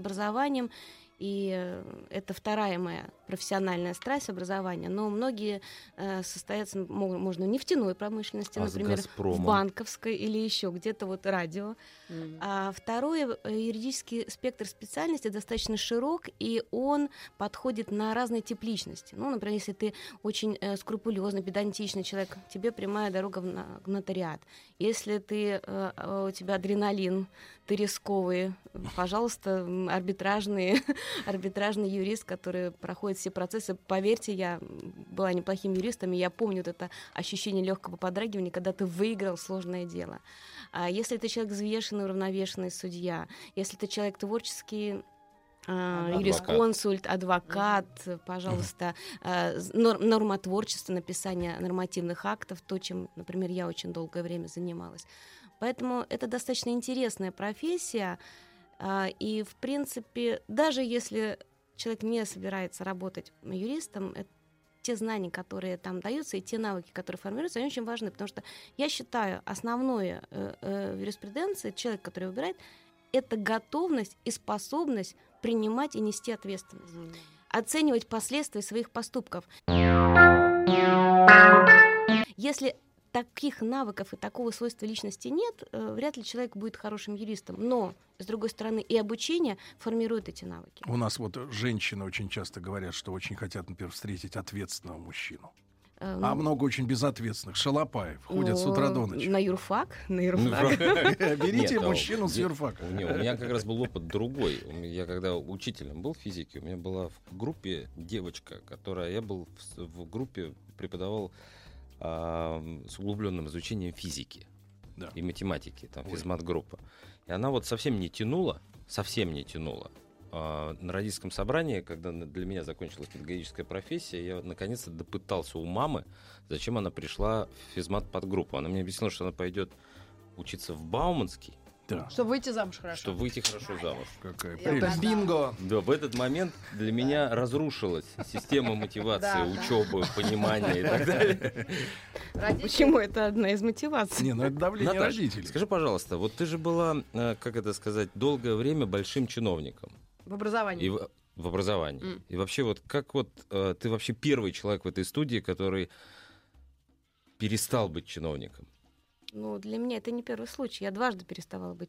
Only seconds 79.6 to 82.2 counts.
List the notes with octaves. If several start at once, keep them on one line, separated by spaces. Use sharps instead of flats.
F2
F4
F#3
G#3
A4
A3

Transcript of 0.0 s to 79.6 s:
образованием, и э, это вторая моя профессиональная страсть образования. Но многие э, состоятся, мо- можно в нефтяной промышленности, А например, в банковской или еще где-то вот радио. А второе, э, юридический спектр специальности достаточно широк, и он подходит на разные тип личности. Ну, например, если ты очень э, скрупулезный, педантичный человек, тебе прямая дорога в, на- в нотариат. Если ты, э, э, у тебя адреналин, ты рисковый, пожалуйста, м, арбитражный, юрист, который проходит все процессы. Поверьте, я была неплохим юристом, и я помню вот это ощущение легкого подрагивания, когда ты выиграл сложное дело. А если ты человек взвешенный, уравновешенный судья, если ты человек творческий, а, Адвокат. юрисконсульт, адвокат, пожалуйста, а, нормотворчество, написание нормативных актов, то, чем, например, я очень долгое время занималась. Поэтому это достаточно интересная профессия, и, в принципе, даже если человек не собирается работать юристом, это те знания, которые там даются, и те навыки, которые формируются, они очень важны, потому что я считаю, основное э, э, в юриспруденции человек, который выбирает, это готовность и способность принимать и нести ответственность, оценивать последствия своих поступков.